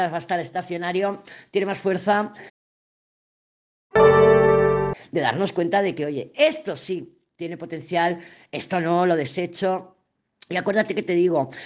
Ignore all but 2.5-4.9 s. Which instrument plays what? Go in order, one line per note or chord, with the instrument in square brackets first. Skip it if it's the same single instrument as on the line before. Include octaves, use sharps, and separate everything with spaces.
[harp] F#1 [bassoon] A3 [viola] G4 [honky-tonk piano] A4 D5